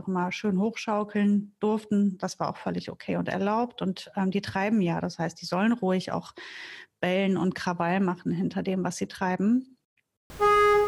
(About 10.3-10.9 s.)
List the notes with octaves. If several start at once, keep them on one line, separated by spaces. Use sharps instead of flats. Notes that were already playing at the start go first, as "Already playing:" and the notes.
G#4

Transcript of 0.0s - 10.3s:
auch immer schön hochschaukeln durften. Das war auch völlig okay und erlaubt. Und ähm, die treiben ja, das heißt, die sollen ruhig auch bellen und Krawall machen hinter dem, was sie treiben